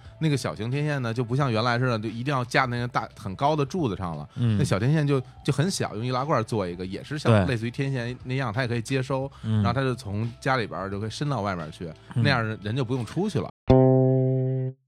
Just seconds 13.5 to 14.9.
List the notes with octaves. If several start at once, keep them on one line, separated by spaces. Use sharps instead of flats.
C3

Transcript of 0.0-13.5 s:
那个小型天线呢，就不像原来似的，就一定要架那个大很高的柱子上了。嗯那小天线就就很小，用易拉罐做一个，也是像类似于天线那样，它也可以接收，嗯然后它就从家里边儿就可以伸到外面去，那样人就不用出去了。